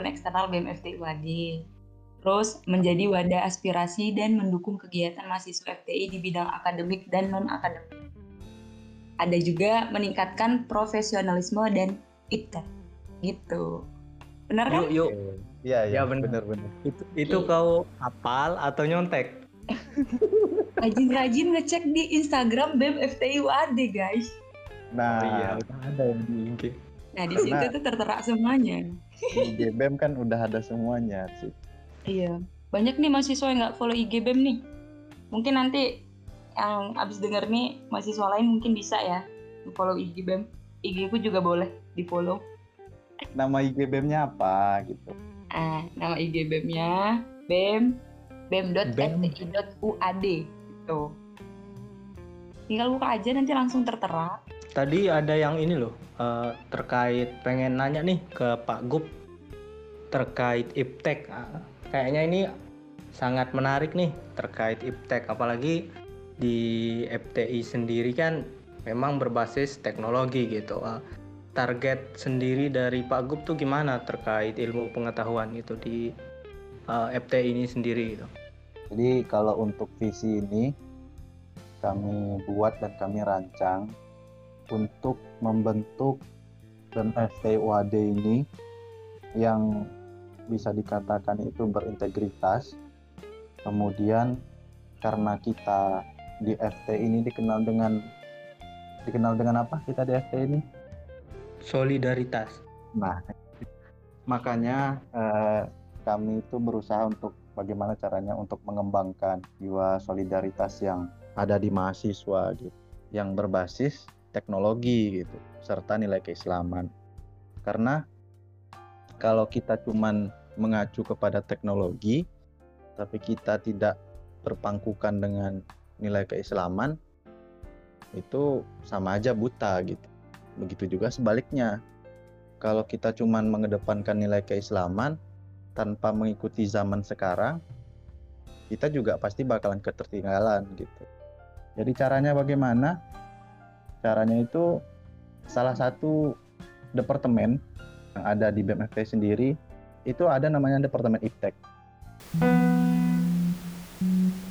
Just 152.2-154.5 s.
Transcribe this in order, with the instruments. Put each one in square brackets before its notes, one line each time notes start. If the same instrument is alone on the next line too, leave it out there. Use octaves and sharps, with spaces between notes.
[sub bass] E3
[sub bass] F3 [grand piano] B3
[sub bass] F#3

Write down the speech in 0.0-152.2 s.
eksternal BMFT UAD. Terus menjadi wadah aspirasi dan mendukung kegiatan mahasiswa FTI di bidang akademik dan non-akademik. Ada juga meningkatkan profesionalisme dan iptek. Gitu. Benar kan? Yuk, yuk. Iya, iya, ya, benar benar. Itu itu okay. kau hafal atau nyontek? Rajin-rajin ngecek di Instagram BEM FTI UAD, guys. Nah, oh, iya, ada yang di. Nah di situ tuh tertera semuanya. Di BEM kan udah ada semuanya sih. Iya, banyak nih mahasiswa yang nggak follow IG BEM nih. Mungkin nanti yang abis denger nih mahasiswa lain mungkin bisa ya follow IG BEM. IG ku juga boleh di follow. Nama IG BEM-nya apa gitu? Ah, nama IG BEM-nya BEM bem.fti.uad gitu. Tinggal buka aja nanti langsung tertera. Tadi ada yang ini loh eh, terkait pengen nanya nih ke Pak Gub terkait iptek. Ah, Kayaknya ini sangat menarik nih terkait iptek apalagi di FTI sendiri kan memang berbasis teknologi gitu. Ah, Target sendiri dari Pak Gub tuh gimana terkait ilmu pengetahuan itu di eh, FTI ini sendiri gitu. Jadi kalau untuk visi ini kami buat dan kami rancang untuk membentuk dan FTUAD ini yang bisa dikatakan itu berintegritas. Kemudian karena kita di FT ini dikenal dengan dikenal dengan apa kita di FT ini? Solidaritas. Nah, makanya eh, kami itu berusaha untuk bagaimana caranya untuk mengembangkan jiwa solidaritas yang ada di mahasiswa gitu, yang berbasis teknologi gitu, serta nilai keislaman. Karena kalau kita cuman mengacu kepada teknologi, tapi kita tidak berpangkukan dengan nilai keislaman, itu sama aja buta gitu. Begitu juga sebaliknya. Kalau kita cuman mengedepankan nilai keislaman tanpa mengikuti zaman sekarang, kita juga pasti bakalan ketertinggalan gitu. Jadi caranya bagaimana? Caranya itu salah satu departemen yang ada di BMFT sendiri itu ada namanya departemen iptek.